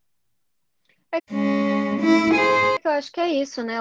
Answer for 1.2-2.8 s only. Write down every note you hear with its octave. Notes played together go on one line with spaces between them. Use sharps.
G#3 C#4
A3 E4
G#4 C5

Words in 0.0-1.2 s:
É